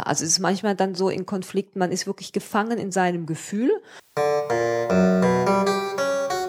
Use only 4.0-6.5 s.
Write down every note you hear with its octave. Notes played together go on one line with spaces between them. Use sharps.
D3
A#2
F#2
B2
G3
G4
C#4
F#4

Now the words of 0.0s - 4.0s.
Also es ist manchmal dann so in Konflikten, man ist wirklich gefangen in seinem Gefühl.